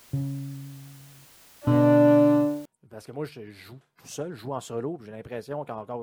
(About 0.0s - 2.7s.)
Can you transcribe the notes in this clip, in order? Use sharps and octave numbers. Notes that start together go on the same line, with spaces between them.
C#3
B2 D3 D4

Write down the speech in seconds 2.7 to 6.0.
Parce que moi, je joue tout seul, je joue en solo, puis j'ai l'impression qu'encore